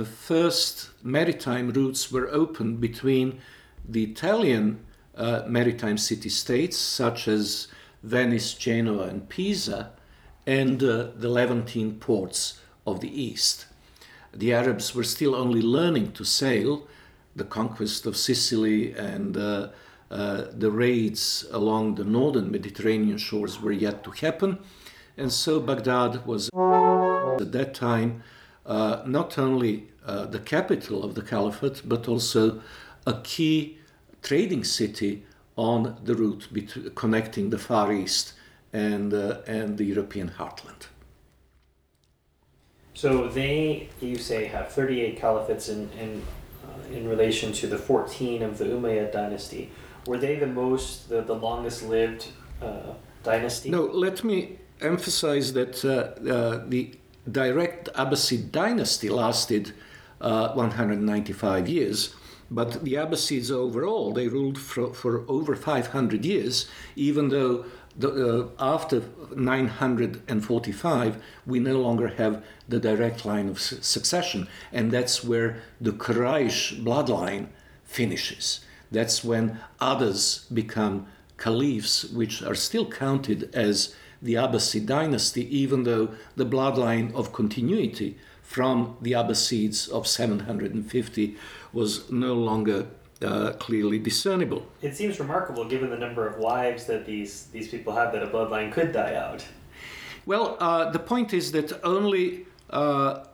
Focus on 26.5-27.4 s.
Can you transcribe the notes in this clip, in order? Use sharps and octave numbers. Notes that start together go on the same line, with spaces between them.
F#3
A4
F#3
C#5
C3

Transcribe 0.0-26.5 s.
first maritime routes were opened between the Italian uh, maritime city states, such as Venice, Genoa, and Pisa, and uh, the Levantine ports of the east. The Arabs were still only learning to sail. The conquest of Sicily and uh, uh, the raids along the northern Mediterranean shores were yet to happen. And so Baghdad was